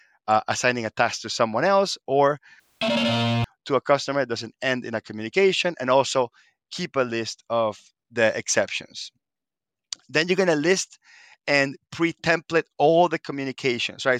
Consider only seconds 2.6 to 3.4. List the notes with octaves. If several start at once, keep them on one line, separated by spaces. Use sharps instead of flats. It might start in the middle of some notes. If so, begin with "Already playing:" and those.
A#3 E5
D5
C#5
A#2 D5